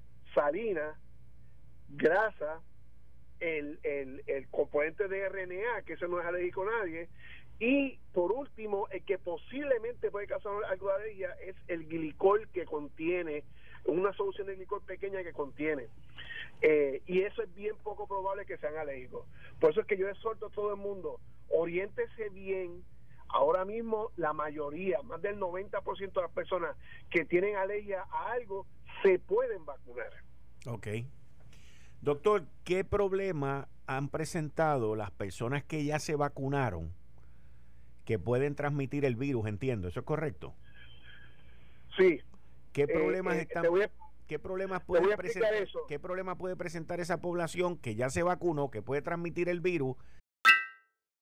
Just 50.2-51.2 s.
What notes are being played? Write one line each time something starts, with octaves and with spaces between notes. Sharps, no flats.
E6 G6 A#6 B6 E7 F7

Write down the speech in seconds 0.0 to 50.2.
farina, grasa, el, el, el componente de RNA, que eso no es alérgico a nadie, y por último, el que posiblemente puede causar algo de alergia es el glicol que contiene, una solución de glicol pequeña que contiene. Eh, y eso es bien poco probable que sean alérgicos. Por eso es que yo exhorto a todo el mundo, oriéntese bien. Ahora mismo la mayoría, más del 90% de las personas que tienen alergia a algo, se pueden vacunar. Ok. Doctor, ¿qué problema han presentado las personas que ya se vacunaron que pueden transmitir el virus? Entiendo, ¿eso es correcto? Sí. ¿Qué eh, problemas eh, están... ¿Qué problemas, puede presentar, ¿Qué problema puede presentar esa población que ya se vacunó, que puede transmitir el virus